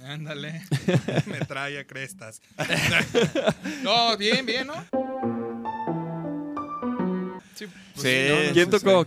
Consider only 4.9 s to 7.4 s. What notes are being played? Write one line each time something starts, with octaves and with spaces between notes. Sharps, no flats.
C4
A#2
A5
E3
D4
D6
B3
F#3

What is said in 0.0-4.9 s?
Ándale. Me trae a crestas. no, bien, bien, ¿no?